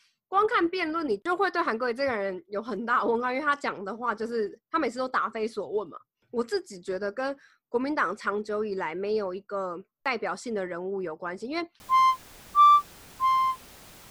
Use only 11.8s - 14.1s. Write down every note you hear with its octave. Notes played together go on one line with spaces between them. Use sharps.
C6
D6
C6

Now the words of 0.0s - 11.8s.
光看辩论你就会对韩国瑜这个人有很大问号，因为他讲的话就是他每次都答非所问嘛。我自己觉得跟。国民党长久以来没有一个代表性的人物有关系，因为